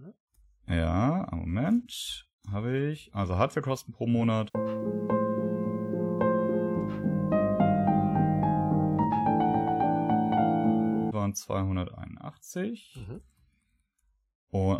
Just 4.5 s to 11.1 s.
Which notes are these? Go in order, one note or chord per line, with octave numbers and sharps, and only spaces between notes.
A2 C5
F3 G#3
A2 C5
F3 G#3
A2
F3 G#3
A2 C5
F3 G#3
G#1
G2 D#3
G#1 D#5
G2 D#3 F5
G#1 G5
G2 D#3 G5
G#1 G#5
G2 D#3
A2 A#5
G#5
E3 A3 D4 G5
F#5
A2 G5
F#5
E3 A3 D4 G5
A2 F#5
F#5
E3 A3 D4 F5
A2
E3 A3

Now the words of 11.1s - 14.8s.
waren 281. Mhm. Und,